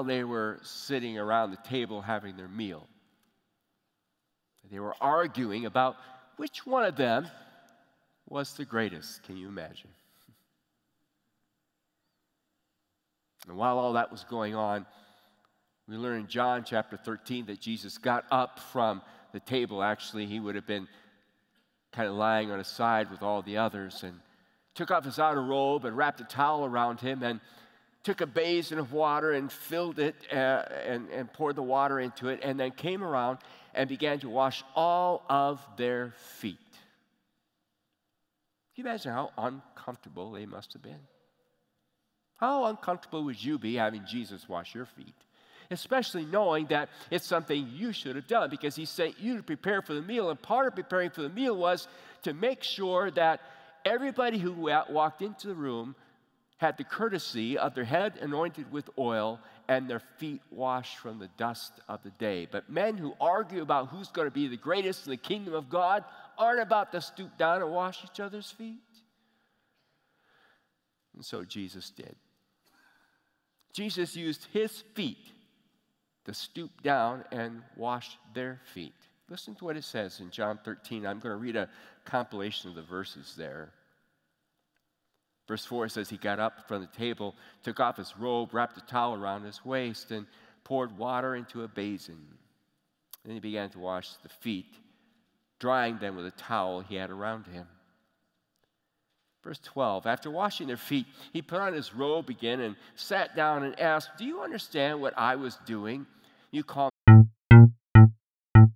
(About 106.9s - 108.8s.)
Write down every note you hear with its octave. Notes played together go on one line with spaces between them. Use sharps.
A2
A#2
A2
A2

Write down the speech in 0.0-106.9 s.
they were sitting around the table having their meal, they were arguing about which one of them was the greatest. Can you imagine? And while all that was going on, we learn in John chapter 13 that Jesus got up from the table. Actually, he would have been kind of lying on his side with all the others and took off his outer robe and wrapped a towel around him and took a basin of water and filled it uh, and, and poured the water into it and then came around and began to wash all of their feet. Can you imagine how uncomfortable they must have been? How uncomfortable would you be having Jesus wash your feet? Especially knowing that it's something you should have done because he sent you to prepare for the meal. And part of preparing for the meal was to make sure that everybody who walked into the room had the courtesy of their head anointed with oil and their feet washed from the dust of the day. But men who argue about who's going to be the greatest in the kingdom of God aren't about to stoop down and wash each other's feet. And so Jesus did. Jesus used his feet to stoop down and wash their feet. Listen to what it says in John 13. I'm going to read a compilation of the verses there. Verse 4 says, He got up from the table, took off his robe, wrapped a towel around his waist, and poured water into a basin. Then he began to wash the feet, drying them with a towel he had around him. Verse 12 After washing their feet, he put on his robe again and sat down and asked, Do you understand what I was doing? You call